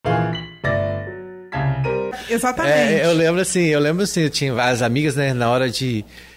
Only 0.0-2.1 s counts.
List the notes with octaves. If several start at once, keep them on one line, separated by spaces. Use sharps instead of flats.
A#1 D#3 E3 G#4 F5
B6 F#7
G1 A3 D5 A6 A#6
F#3
C2 C#3 F5 A5 G#6 B6
G3 C4 A#4 D#7